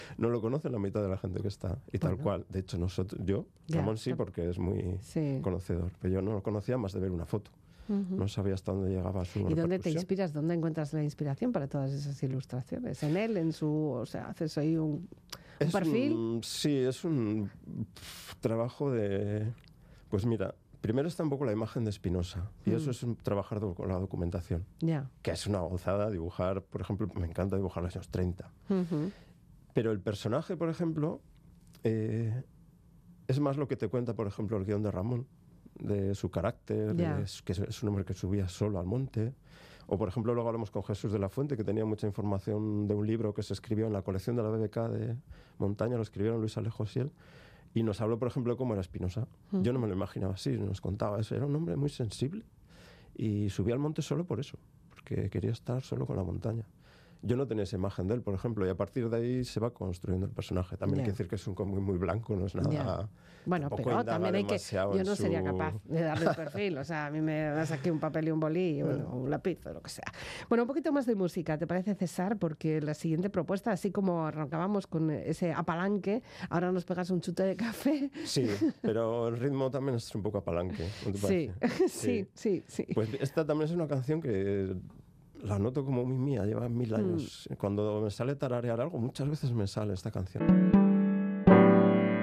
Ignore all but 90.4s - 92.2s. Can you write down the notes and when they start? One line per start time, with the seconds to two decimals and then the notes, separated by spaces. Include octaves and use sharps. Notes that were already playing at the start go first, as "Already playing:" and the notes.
Already playing: E3 A3 D4 A4
90.49 F#3
90.73 G3
91.47 A2 F#3 G3 B3 D4 G4